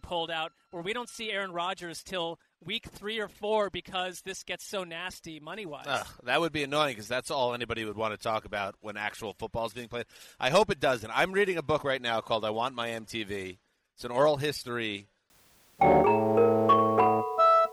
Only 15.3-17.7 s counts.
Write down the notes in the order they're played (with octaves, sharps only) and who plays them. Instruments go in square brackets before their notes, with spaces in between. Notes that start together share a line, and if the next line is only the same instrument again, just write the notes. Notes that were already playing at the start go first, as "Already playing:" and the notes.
[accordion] D#2 D3 F#3 [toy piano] G5
[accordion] A2 [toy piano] G#4 A#5
[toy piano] A#4
C#6
A4 F#5 B5
[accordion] E5 E6